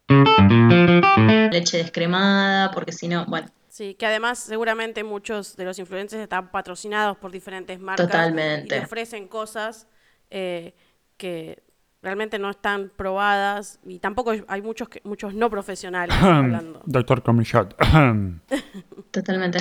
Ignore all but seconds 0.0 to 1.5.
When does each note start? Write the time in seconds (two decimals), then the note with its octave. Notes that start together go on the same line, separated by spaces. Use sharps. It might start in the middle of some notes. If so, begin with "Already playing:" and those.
0.10 C#3
0.26 A4
0.38 G2
0.50 A#2
0.70 F3
0.88 F3
1.03 G4
1.17 A2
1.29 A3